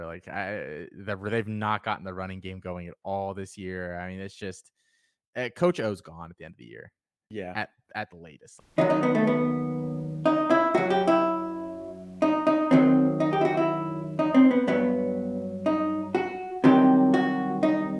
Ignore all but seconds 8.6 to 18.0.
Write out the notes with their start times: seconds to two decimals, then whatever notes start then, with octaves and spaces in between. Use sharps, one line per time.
8.78 D#2 D#3 F#3 D#4
8.90 D#4
9.03 B3
9.15 A3
9.27 B3
10.26 D#4
10.50 E4
10.74 F#2 F#3 F#4
10.90 G4
11.07 E4
12.22 D#4
12.47 D#4
12.71 F#2 D#3 F#3 C4
13.20 D#4
13.33 G4
13.41 E4
13.45 F#4
13.57 E4
14.19 D#4
14.34 C4
14.51 B3
14.67 G2 F#3 B3
15.66 D#4
16.15 F#4
16.64 C2 C3 D#3 F#3 G4
17.14 F#4
17.63 D#4